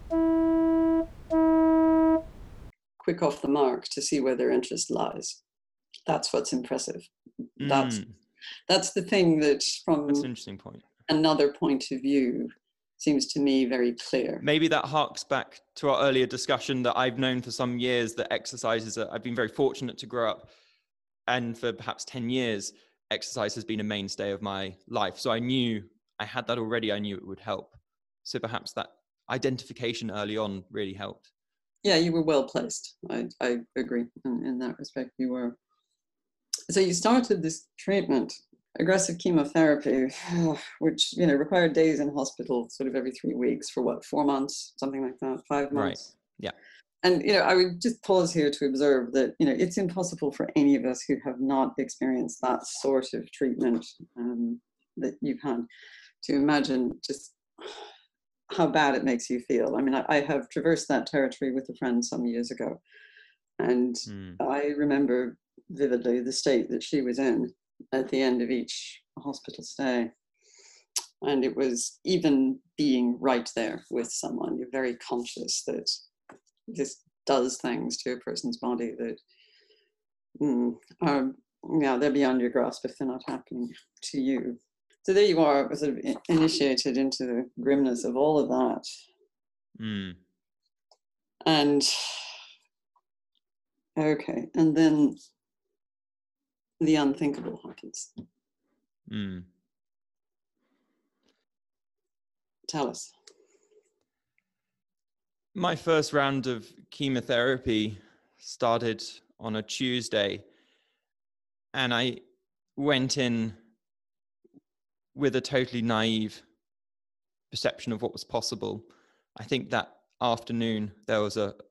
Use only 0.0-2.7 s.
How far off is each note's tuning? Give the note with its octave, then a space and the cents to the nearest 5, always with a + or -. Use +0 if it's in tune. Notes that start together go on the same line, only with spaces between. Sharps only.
E4 -20
E4 -45